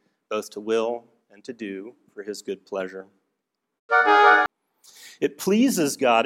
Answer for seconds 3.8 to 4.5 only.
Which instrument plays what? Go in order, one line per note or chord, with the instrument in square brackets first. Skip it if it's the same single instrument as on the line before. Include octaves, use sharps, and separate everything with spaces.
[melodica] A#4 D5 F#5
[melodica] D#4 [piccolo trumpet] G#4
[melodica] A#4 D5 F#5